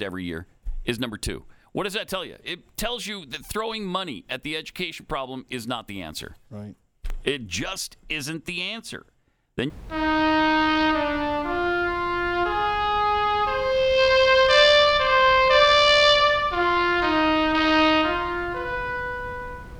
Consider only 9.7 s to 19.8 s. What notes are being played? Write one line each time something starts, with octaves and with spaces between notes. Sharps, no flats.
D#4
D4
F4
G#4
C5
D5
C5
D5
F4
D#4
D#4
F4
B4